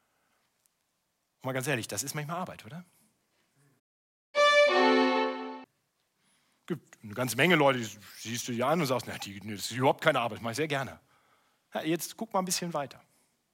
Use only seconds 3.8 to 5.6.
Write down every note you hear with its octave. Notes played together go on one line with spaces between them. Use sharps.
D5
C4 F#4 A4